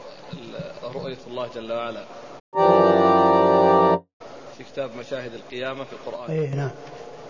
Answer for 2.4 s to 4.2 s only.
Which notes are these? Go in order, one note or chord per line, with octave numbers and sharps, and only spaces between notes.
F#2 E3 F3 G4 D5 A#5